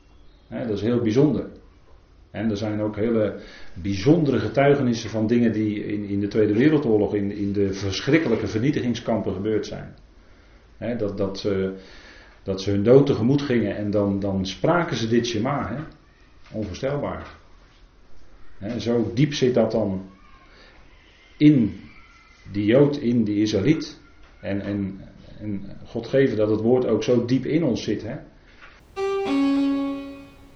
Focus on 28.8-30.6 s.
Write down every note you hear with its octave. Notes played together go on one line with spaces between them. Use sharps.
G4
C#4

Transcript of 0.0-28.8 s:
dat is heel bijzonder. En er zijn ook hele bijzondere getuigenissen van dingen die in, in de Tweede Wereldoorlog, in, in de verschrikkelijke vernietigingskampen gebeurd zijn. dat, dat, ze, dat ze hun dood tegemoet gingen en dan, dan spraken ze dit Shema. He? Onvoorstelbaar. zo diep zit dat dan in die Jood, in die Israëliet. En, en, en God geven dat het woord ook zo diep in ons zit.